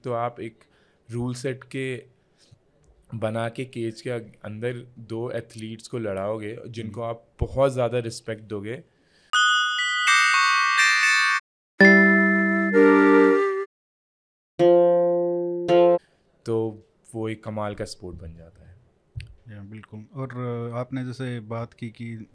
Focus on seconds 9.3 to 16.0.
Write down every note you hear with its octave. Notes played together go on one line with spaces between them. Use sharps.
D#6 F#6 G7
B6
D6 G6 A#6 C7 C#7 E7
C#6
G6 A6 A#6 C7 D7 E7
A6 C#7 E7
G3 E4 A6 C7
D4 G4 A#4
F3
F3 A4 F5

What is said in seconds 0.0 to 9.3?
तो आप एक रूल सेट के बना के केज के अंदर दो एथलीट्स को लड़ाओगे जिनको हम्म। आप बहुत ज़्यादा रिस्पेक्ट दोगे